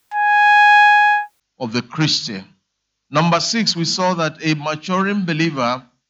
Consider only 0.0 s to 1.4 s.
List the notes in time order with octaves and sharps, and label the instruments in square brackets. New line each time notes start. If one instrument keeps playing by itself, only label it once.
[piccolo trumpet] G#5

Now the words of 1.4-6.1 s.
of the Christian. Number six, we saw that a maturing believer